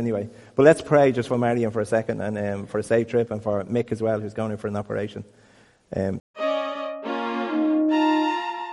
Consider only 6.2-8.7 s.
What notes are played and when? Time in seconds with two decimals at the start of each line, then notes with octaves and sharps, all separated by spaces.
6.38 C#4 D5 D#5
7.04 A#3 C#4 F4
7.50 D#4
7.90 F4 A5 A#5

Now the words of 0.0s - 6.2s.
anyway. But let's pray just for Marion for a second and um, for a safe trip and for Mick as well, who's going in for an operation. Um,